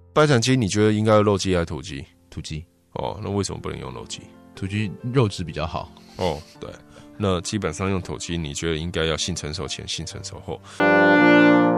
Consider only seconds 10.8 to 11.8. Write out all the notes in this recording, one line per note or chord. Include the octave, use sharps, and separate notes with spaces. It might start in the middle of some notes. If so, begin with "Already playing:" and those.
Already playing: G2 F3 D4
A#2 F3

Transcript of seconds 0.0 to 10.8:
白斩鸡你觉得应该要肉鸡还是土鸡？土鸡。哦，那为什么不能用肉鸡？土鸡肉质比较好。哦，对。那基本上用土鸡，你觉得应该要性成熟前、性成熟后？